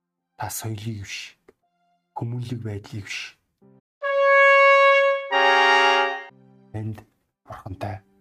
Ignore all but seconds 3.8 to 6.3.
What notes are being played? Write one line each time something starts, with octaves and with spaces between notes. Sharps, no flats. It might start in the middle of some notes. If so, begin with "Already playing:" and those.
C#5
C#4 G4 G#4 C#5 F5 A#5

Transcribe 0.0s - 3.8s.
Та соёлыг биш. Хүмүүнлэг байдлыг биш.